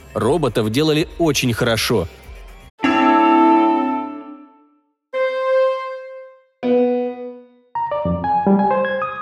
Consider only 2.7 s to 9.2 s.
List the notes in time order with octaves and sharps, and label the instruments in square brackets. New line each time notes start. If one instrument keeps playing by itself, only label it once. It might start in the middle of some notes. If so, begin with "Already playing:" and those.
[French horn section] A2 E4 [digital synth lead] C4 [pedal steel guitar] D4 C#5 E6 [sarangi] A4
[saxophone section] C5
[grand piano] B3
[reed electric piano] A#5
D5
F2
G#5
G3
G#5
C5
G#6
D#6